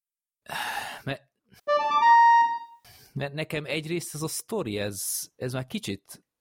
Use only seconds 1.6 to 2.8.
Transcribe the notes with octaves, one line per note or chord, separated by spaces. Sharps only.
D5
A5
D6
A#5